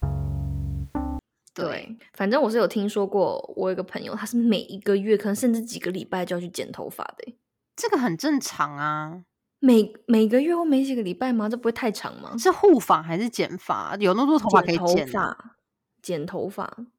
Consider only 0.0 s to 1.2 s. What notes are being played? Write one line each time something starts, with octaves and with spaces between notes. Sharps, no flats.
C#2 F#2 C#3
C#2 C4 D4